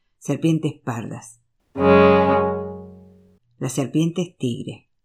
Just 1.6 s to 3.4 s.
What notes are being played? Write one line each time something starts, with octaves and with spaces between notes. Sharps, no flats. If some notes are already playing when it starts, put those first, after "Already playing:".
F#2 C#3 G#3 C#4